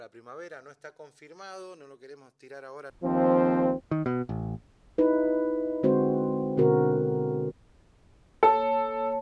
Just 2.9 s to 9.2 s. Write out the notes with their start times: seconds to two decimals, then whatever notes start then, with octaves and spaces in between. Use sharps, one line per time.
3.03 D#2 F3 C4
3.91 D#3
4.06 B2
4.29 A1
4.98 D#4 E4 B4
5.83 D3 G#3 C4 F#4 C5
6.57 B2 D3 C4 F#4 A#4
8.43 A#3 A4 C#5 A5